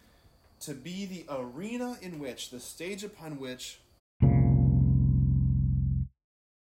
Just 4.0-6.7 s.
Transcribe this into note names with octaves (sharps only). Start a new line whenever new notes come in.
F1 C2 A#2 C#3